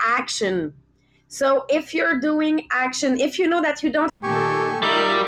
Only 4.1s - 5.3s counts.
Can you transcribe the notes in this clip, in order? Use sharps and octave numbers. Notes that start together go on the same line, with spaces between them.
A#2 D#3 G4 A4 G#5 C#6
G3 D#4 F4 F#4 A#4 E5 G6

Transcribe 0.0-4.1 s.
action. So if you're doing action, if you know that you don't